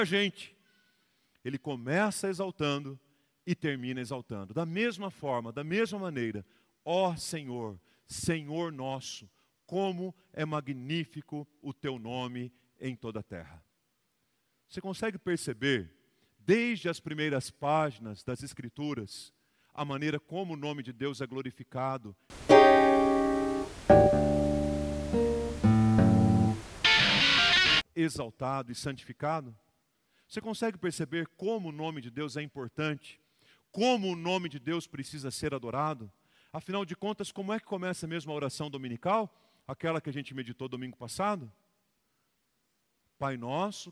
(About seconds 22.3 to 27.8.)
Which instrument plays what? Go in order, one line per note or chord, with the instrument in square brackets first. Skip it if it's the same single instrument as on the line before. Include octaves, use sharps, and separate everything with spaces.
[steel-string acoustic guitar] C#4 D#4 G4 G#4
[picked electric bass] A1 D#2 A2 [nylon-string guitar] F#4 G4 [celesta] D5
[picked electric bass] D2 [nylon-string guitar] D4 G4
[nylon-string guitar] A#3
A2
[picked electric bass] F#1 F#2
[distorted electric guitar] F4 A4
C#2 G2
C#4 B4
G4 F5
F4 F#4
D2 D#3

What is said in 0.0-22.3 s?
gente. Ele começa exaltando e termina exaltando. Da mesma forma, da mesma maneira, ó Senhor, Senhor nosso, como é magnífico o teu nome em toda a terra. Você consegue perceber, desde as primeiras páginas das Escrituras, a maneira como o nome de Deus é glorificado,